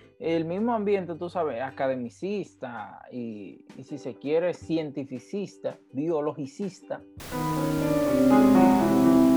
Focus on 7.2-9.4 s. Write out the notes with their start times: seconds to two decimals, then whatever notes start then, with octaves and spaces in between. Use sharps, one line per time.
7.32 D#3 B3 B4
7.57 C#4 C#5
7.81 D4 D5
8.06 C3 C#4 C#5
8.30 G#3 G#4
8.55 F#3 F#4
8.80 C3 E3 E4
9.04 E3 E4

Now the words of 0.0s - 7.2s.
el mismo ambiente, tú sabes, academicista y, y si se quiere cientificista, biologicista,